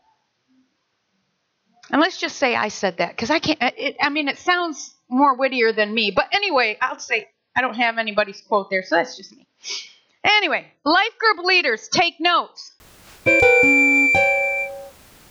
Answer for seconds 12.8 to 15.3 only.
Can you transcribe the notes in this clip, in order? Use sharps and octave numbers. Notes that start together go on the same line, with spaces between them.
E4 C5 C#5 D7
A#4 B4 G5
C#4
C5 C#5 G5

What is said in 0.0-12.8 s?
And let's just say I said that because I can't. It, I mean, it sounds more wittier than me. But anyway, I'll say I don't have anybody's quote there, so that's just me. Anyway, life group leaders, take notes.